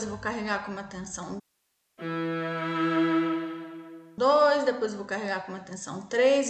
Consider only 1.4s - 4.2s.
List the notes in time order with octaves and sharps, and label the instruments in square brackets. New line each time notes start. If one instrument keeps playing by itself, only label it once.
[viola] E3 E4